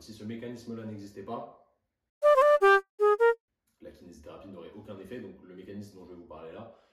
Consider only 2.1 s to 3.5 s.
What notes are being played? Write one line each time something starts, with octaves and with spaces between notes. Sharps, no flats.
D5
C5
D5
G4
G#4
A#4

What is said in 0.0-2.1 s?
Si ce mécanisme-là n'existait pas,